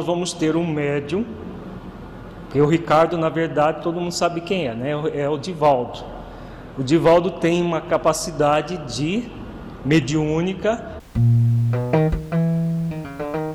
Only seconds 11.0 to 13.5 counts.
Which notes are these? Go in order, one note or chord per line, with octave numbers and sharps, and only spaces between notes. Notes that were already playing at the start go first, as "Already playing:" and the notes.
A#2
B2
D#3
D#3
E3
D#3
C#3
D3
D#3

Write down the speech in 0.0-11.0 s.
vamos ter um médium, porque o Ricardo, na verdade, todo mundo sabe quem é, né? É o Divaldo. O Divaldo tem uma capacidade de mediúnica